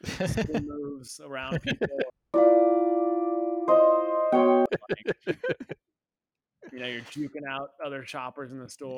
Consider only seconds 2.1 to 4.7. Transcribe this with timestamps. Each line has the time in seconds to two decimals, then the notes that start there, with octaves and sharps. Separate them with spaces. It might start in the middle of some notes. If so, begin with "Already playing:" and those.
2.34 E4 F4 D5 F5
3.68 C5 D#5
4.32 B3 F#4 C#5 G5 C#7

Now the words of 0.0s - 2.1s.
moves around people.